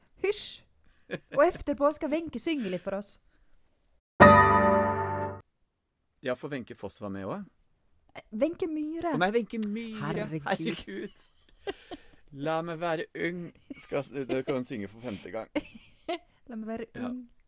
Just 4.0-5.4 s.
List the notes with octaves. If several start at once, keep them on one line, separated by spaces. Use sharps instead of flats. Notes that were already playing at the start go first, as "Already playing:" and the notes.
D2 G2 D5 B5 D#6 A#6